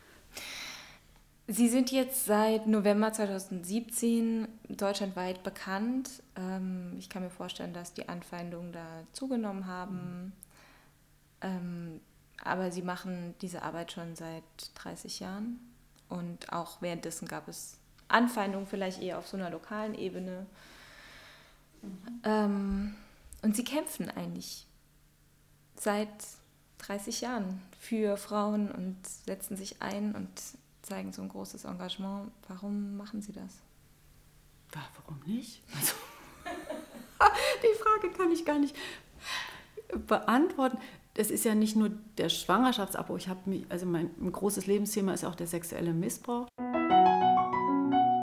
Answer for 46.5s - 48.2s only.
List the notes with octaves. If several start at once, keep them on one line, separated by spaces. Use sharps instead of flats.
B3
E4 E5
F#3 F#5
F#3 G#5
B2 F#5
B2 C#6
F#3 B5
C#4
B2
F#5
B2